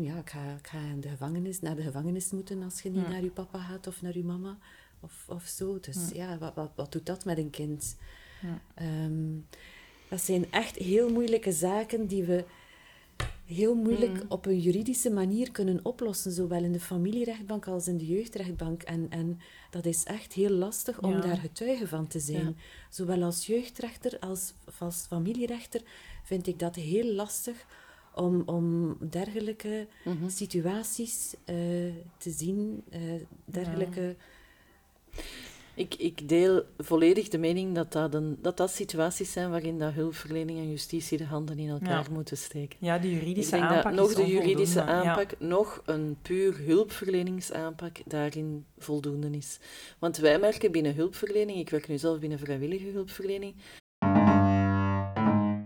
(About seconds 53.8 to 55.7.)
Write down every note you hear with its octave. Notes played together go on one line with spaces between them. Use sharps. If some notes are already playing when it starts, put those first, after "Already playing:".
G2
G#2
G2
A2
G#2